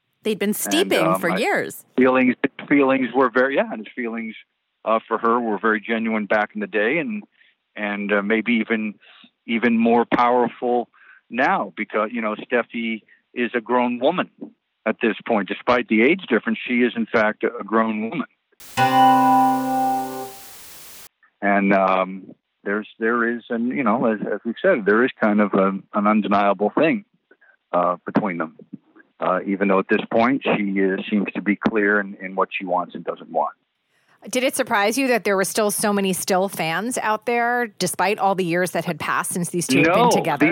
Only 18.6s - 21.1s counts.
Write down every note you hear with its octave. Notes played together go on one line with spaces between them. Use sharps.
C3 C4 D4 B4